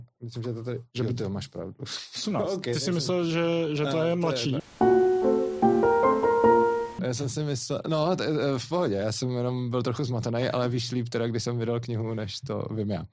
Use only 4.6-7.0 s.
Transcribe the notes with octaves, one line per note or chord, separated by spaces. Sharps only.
A#2 F#4 F#5
A3 C4
A#2 G4 G5
A#4 A#5
A3 C4 C5 C6
A#4 A#5
A#2 A#4 A#5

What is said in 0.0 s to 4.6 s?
myslím, že to tady, že by to máš pravdu. 18. okay, Ty si myslel, že, že to je mladší?